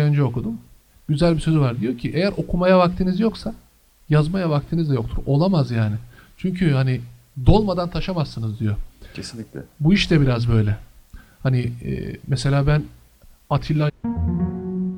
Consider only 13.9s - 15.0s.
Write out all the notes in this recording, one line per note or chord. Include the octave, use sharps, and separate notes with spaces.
A#3
E2
F3
F#3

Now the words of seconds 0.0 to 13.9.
önce okudum. Güzel bir sözü var. Diyor ki eğer okumaya vaktiniz yoksa yazmaya vaktiniz de yoktur. Olamaz yani. Çünkü hani dolmadan taşamazsınız diyor. kesinlikle. Bu iş de biraz böyle. Hani e, mesela ben Atilla